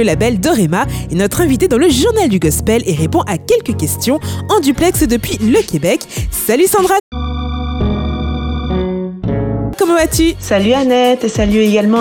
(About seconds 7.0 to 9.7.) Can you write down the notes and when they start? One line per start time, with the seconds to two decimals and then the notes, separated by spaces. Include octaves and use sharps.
7.12 D2 B3 D6
7.81 D#2 A#2 G#3
8.70 F#3
9.24 A#1 A2 C#3 A3